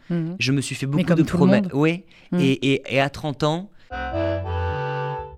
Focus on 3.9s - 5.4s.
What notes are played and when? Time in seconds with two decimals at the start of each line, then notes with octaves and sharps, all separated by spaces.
3.91 C2 C4 F#5
4.13 F#2 E3 E4 D5
4.45 F2 G4 A4 B4
4.71 C#3
5.18 C#2